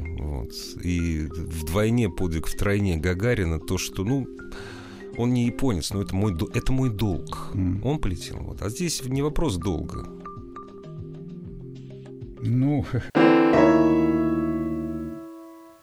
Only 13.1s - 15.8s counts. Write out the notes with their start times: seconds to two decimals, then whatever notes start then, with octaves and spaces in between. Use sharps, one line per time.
13.15 D3 E3 C4
13.53 D2 A#2 D#3 E4 C#5 E5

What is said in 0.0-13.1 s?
Mm. Вот. И вдвойне подвиг, втройне Гагарина то, что, ну, он не японец, но это мой, это мой долг. Mm. Он полетел. Вот. А здесь не вопрос долга. Ну,